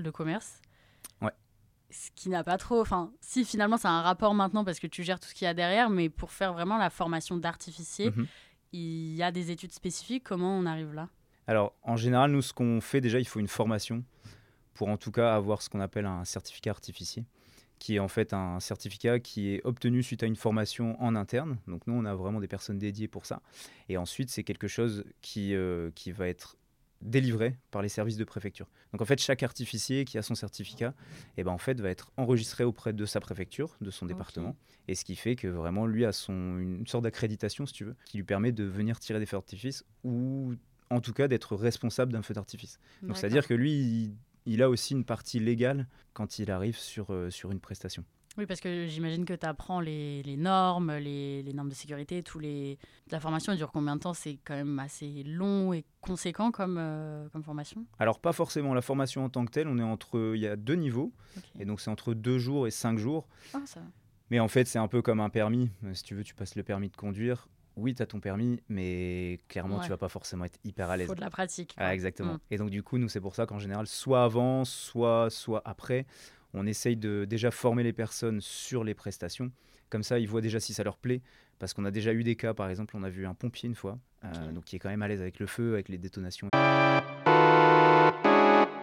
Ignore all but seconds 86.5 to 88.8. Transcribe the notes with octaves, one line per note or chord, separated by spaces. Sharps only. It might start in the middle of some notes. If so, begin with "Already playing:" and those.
C#3 E4 D5 G5
D#3 F4 F#4 A4 B4
G#3 C#4 D4 E4 F#4 G#4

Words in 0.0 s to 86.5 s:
de commerce. Ouais. Ce qui n'a pas trop. Enfin, si finalement, ça a un rapport maintenant parce que tu gères tout ce qu'il y a derrière, mais pour faire vraiment la formation d'artificier, Mhm. Il y a des études spécifiques. Comment on arrive là? Alors, en général, nous, ce qu'on fait déjà, il faut une formation pour en tout cas avoir ce qu'on appelle un certificat artificier, qui est en fait un certificat qui est obtenu suite à une formation en interne. Donc, nous, on a vraiment des personnes dédiées pour ça. Et ensuite, c'est quelque chose qui, euh, qui va être délivré par les services de préfecture. Donc en fait, chaque artificier qui a son certificat, eh ben, en fait, va être enregistré auprès de sa préfecture, de son département, et ce qui fait que vraiment lui a son, une sorte d'accréditation, si tu veux, qui lui permet de venir tirer des feux d'artifice ou en tout cas d'être responsable d'un feu d'artifice. Donc c'est-à-dire que lui, il, il a aussi une partie légale quand il arrive sur, euh, sur une prestation. Oui, parce que j'imagine que tu apprends les, les normes, les, les normes de sécurité, tous les... La formation elle dure combien de temps? C'est quand même assez long et conséquent comme, euh, comme formation? Alors pas forcément la formation en tant que telle, on est entre, il y a deux niveaux, et donc c'est entre deux jours et cinq jours. Ah, ça. Mais en fait, c'est un peu comme un permis. Si tu veux, tu passes le permis de conduire. Oui, tu as ton permis, mais clairement, Ouais. tu vas pas forcément être hyper à l'aise. Faut de la pratique. Ah, exactement. Mm. Et donc, du coup, nous, c'est pour ça qu'en général, soit avant, soit, soit après, on essaye de déjà former les personnes sur les prestations. Comme ça, ils voient déjà si ça leur plaît. Parce qu'on a déjà eu des cas, par exemple, on a vu un pompier une fois, euh, donc qui est quand même à l'aise avec le feu, avec les détonations,